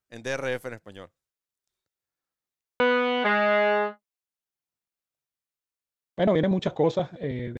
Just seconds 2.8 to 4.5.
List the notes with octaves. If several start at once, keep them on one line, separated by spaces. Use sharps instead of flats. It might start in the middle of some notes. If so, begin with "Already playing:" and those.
Already playing: B3
G#3